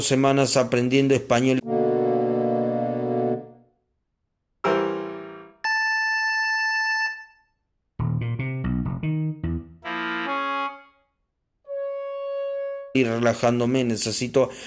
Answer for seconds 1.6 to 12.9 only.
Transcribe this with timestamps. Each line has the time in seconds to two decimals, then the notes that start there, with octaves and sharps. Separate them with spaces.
1.63 B2 D3 A#3
4.64 A1 E3 G3 A#4 C5 E6
5.64 A5 A6
7.99 D#1
8.21 A#2
8.39 C3
8.64 B1
8.85 F1
9.03 D#3
9.43 E2
9.84 F3 A#3 E4
10.27 C#4 G#4
11.68 C#5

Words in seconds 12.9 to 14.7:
y relajándome. Necesito